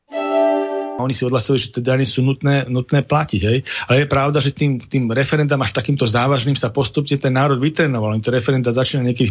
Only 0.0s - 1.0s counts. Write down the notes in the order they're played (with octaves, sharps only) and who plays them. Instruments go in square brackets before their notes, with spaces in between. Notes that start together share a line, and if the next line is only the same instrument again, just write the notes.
[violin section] D4 G4 E5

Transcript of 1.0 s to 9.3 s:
oni si odhlasovali, že tie dani sú nutné, nutné platiť. Hej. Ale je pravda, že tým, tým referendám až takýmto závažným sa postupne ten národ vytrenoval. Oni to referenda začína niekedy